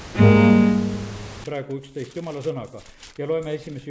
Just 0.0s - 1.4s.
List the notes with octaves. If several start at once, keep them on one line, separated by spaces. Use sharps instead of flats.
G#2 G3 G#3 A#3